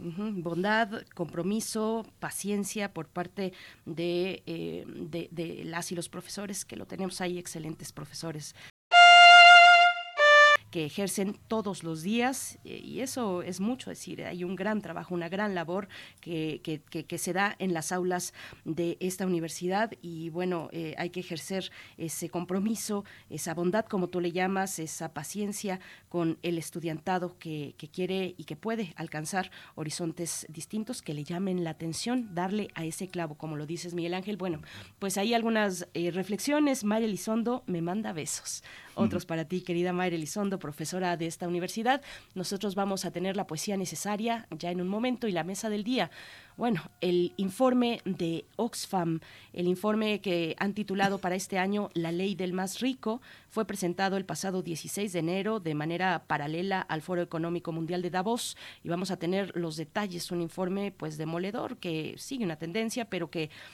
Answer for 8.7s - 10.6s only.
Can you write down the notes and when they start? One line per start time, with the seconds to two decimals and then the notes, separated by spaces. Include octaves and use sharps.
8.93 F5
10.19 D5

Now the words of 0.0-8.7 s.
Bondad, compromiso, paciencia por parte de, eh, de, las y los profesores, que lo tenemos ahí, excelentes profesores